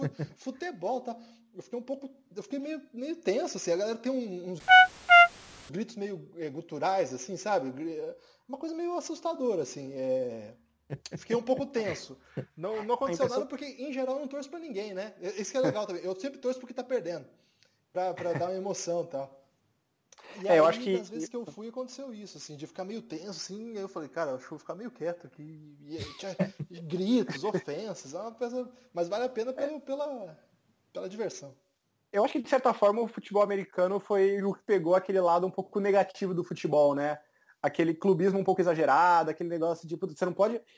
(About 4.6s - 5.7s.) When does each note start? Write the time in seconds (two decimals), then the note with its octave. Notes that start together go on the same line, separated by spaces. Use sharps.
4.69 F#5
5.10 F5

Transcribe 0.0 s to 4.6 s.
futebol, tá? Eu fiquei um pouco, eu fiquei meio, meio tenso, assim, a galera tem um, uns